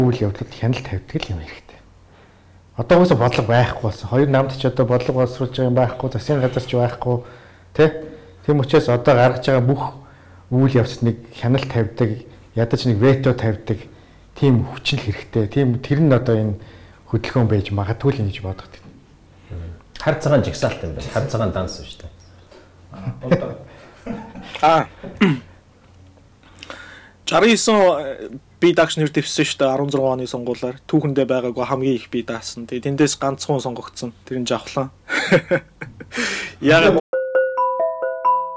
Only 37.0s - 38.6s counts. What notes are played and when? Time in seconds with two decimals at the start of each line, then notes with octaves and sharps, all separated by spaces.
37.13 C5
37.35 C5
37.57 B5
37.80 E5
38.02 C5
38.25 B5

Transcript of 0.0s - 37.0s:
үйл явдлууд хяналт тавьдаг юм хэрэгтэй. Одоо уусаа бодлого байхгүй болсон. Хоёр намд ч одоо бодлого боловсруулж байгаа юм байхгүй, засгийн газар ч байхгүй, тэ? Тийм учраас одоо гаргаж байгаа бүх үйл явц нэг хяналт тавьдаг, ядаж нэг вето тавьдаг тийм хүчин хэрэгтэй. Тийм тэр нь одоо энэ хөдөлгөөн байж магадгүй л гэж боддог. Хар цагаан жигсаалт юм байна. Хар цагаан данс шүү дээ. Аа. 69 би дагш нэр дэвсэн шүү дээ 16 оны сонгуулиар түүхэндээ байгаагүй хамгийн их би даасан. Тэгээ тэндээс ганцхан сонгогдсон. Тэр нь жавхлан. Яагаад